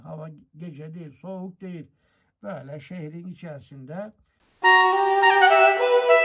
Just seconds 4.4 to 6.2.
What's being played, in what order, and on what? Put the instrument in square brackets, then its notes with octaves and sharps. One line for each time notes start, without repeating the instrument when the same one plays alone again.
[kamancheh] F#4 [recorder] A#5
[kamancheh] G4
[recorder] A#5
G5
F#5
E5
[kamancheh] B4
[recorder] E5